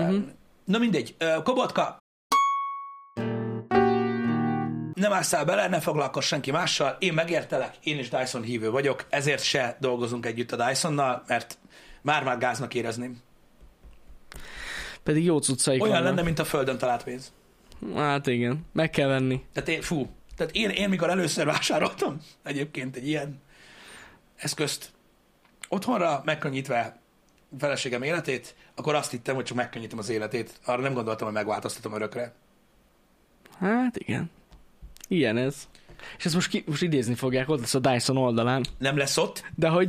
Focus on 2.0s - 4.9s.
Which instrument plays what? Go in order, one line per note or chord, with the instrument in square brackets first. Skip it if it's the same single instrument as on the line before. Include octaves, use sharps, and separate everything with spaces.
[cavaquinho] C#6
[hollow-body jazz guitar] A#2 G3 A3
[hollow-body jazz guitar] A#2 C#4 [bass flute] A#3 [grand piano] F#4 G4
[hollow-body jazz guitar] A#2 D#3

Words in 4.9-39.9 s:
nem ásszál bele, ne foglalkozz senki mással, én megértelek, én is Dyson hívő vagyok, ezért se dolgozunk együtt a Dysonnal, mert Már-már gáznak érezném. Pedig jó cuccaik Olyan vannak. lenne, mint a földön talált pénz. Hát igen, meg kell venni. Tehát én, fú, tehát én, én mikor először vásároltam egyébként egy ilyen eszközt otthonra, megkönnyítve feleségem életét, akkor azt hittem, hogy csak megkönnyítem az életét. Arra nem gondoltam, hogy megváltoztatom örökre. Hát igen. Ilyen ez. És ezt most, ki, most idézni fogják, ott lesz a Dyson oldalán. Nem lesz ott? De hogy